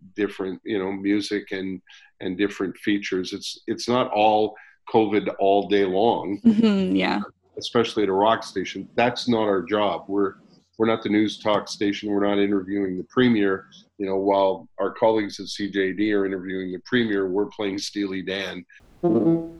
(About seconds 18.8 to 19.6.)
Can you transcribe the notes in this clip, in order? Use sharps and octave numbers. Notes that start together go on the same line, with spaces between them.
F3
A2
A#2
G#2
E3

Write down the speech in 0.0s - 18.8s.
different you know music and and different features. It's it's not all covid all day long. Mm-hmm, yeah. Especially at a rock station. That's not our job. We're we're not the news talk station. We're not interviewing the premier. You know, while our colleagues at CJAD are interviewing the premier, we're playing Steely Dan